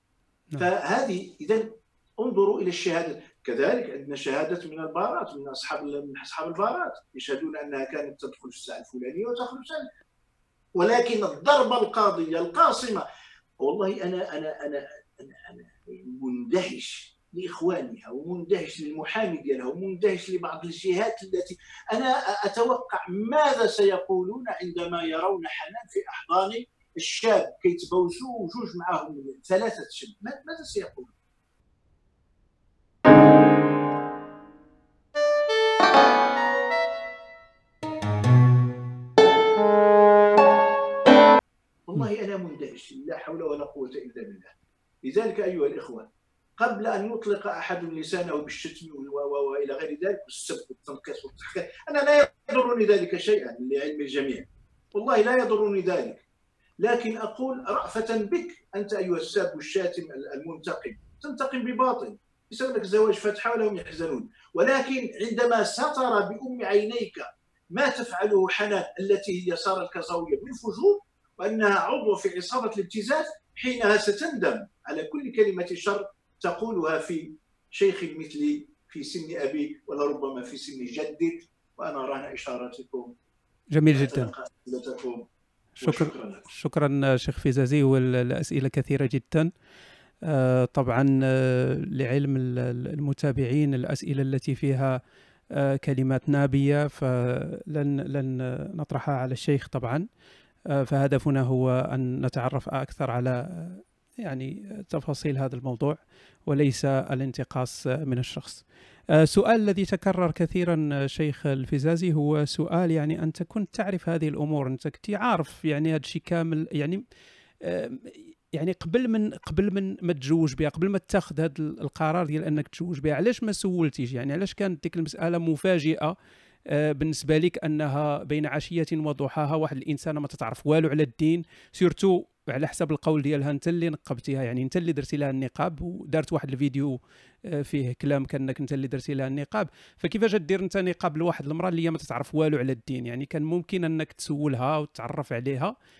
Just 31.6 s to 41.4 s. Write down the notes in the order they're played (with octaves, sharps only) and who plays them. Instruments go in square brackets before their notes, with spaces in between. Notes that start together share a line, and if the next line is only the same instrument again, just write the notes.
[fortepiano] D3 D#3 G#3 C4 D#4
[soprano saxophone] D5
A4
[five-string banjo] F#4 G4
B3 C#4
[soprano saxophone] A#5
E5
[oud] D#4
G#2
B2
[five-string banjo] A4
[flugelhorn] G#3
[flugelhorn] C#5 [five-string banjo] A5
[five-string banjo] A3 C4 D4 [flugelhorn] B4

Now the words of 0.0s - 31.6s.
نعم. فهذه إذا انظروا إلى الشهادة. كذلك عندنا شهادة من البارات من أصحاب من أصحاب البارات. يشهدون أنها كانت تدخل في الساعة الفلانية وتخرج ولكن الضربة القاضية القاصمة والله أنا أنا أنا أنا, أنا مندهش لإخوانها ومندهش للمحامي ديالها ومندهش لبعض الجهات التي أنا أتوقع ماذا سيقولون عندما يرون حنان في أحضان الشاب كيتبوسوا وجوج معهم ثلاثة شب ماذا سيقولون؟